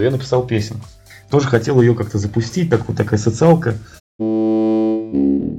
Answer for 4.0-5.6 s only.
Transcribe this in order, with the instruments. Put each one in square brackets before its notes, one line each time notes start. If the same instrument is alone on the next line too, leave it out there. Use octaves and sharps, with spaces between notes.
[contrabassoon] A2
C#2
D#1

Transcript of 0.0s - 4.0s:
Я написал песню. Тоже хотел ее как-то запустить, так, вот такая социалка.